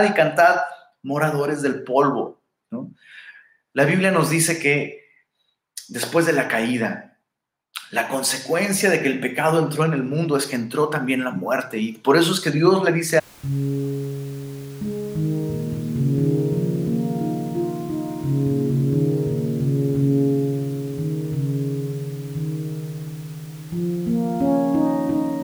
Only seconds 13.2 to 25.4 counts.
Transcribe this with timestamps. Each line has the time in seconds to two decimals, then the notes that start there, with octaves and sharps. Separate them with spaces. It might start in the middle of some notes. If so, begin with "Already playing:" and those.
13.44 C#3
14.81 G#3
15.15 D#3
15.49 A#2
15.72 A#2
15.96 C#3
16.18 D#3
16.52 F3
16.87 A#3
17.21 D#4
17.55 F4
17.90 D#4
18.23 C#3
18.46 A#2
18.70 C#3
18.92 D#3
19.27 A#2
19.60 C#3
19.95 C#3
20.98 D#3
21.32 C#3
22.35 D#3
23.72 F3
24.07 A#3
24.40 C#4
24.74 D#4
25.09 D#4